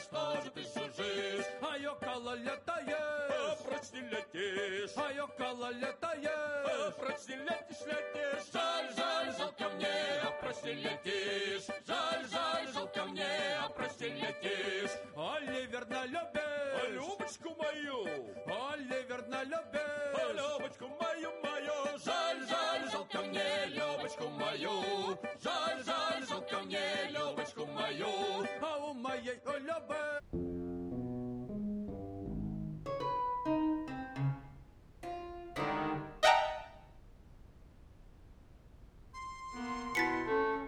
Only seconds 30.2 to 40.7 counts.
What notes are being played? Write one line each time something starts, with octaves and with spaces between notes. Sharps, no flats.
F2
B2
G#3
G2
G#1
C#5
B4
D#4
C4
C#3
F4
D3 D#3 G3 G#3 D4 E4
D#5 E5 F#5 G5 A5 A#5
C6
A#3 B3
B2 E4 A6 B6 C#7
A3 C#4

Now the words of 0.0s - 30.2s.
что же ты жужжишь? А ёкала летая, а прочь не летишь. А ёкала летая, а прочь не летишь, летишь. Жаль, жаль, жалко мне, а прочь не летишь. Жаль, жаль, жалко Олюбы